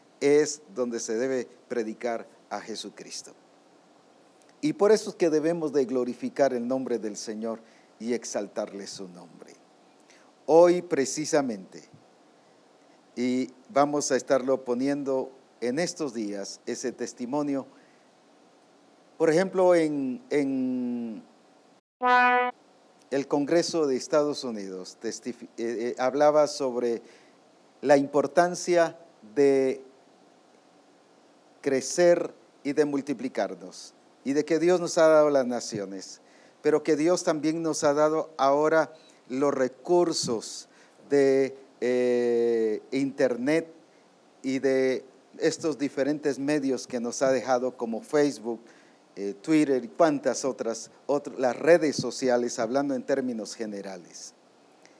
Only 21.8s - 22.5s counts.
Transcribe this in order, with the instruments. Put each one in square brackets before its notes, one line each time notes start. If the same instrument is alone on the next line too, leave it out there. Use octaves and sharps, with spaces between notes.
[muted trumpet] B3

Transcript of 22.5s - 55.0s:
el Congreso de Estados Unidos eh, eh, hablaba sobre la importancia de crecer y de multiplicarnos y de que Dios nos ha dado las naciones, pero que Dios también nos ha dado ahora los recursos de eh, Internet y de estos diferentes medios que nos ha dejado como Facebook, eh, Twitter y cuantas otras, las redes sociales, hablando en términos generales.